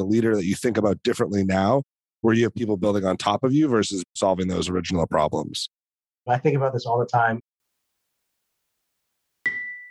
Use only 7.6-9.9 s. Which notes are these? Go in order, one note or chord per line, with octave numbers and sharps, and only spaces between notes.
B6